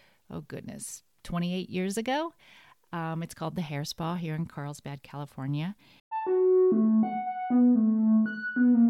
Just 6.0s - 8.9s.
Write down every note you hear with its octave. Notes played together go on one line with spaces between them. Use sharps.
A5
F#4
A3
F#5
F#5
B3
A3
F#6
B3
A#3